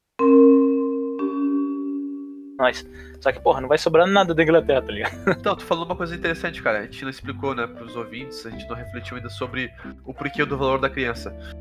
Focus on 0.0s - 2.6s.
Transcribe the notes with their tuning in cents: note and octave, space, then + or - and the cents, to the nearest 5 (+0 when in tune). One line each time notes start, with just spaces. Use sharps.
C#4 -40 A#4 +0 C6 +0
C#4 +35 G4 -25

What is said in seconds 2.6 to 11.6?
nós. Só que, porra, não vai sobrando nada da Inglaterra, tá ligado? Então, tu falou uma coisa interessante, cara. A gente não explicou, né, pros ouvintes, a gente não refletiu ainda sobre o porquê do valor da criança.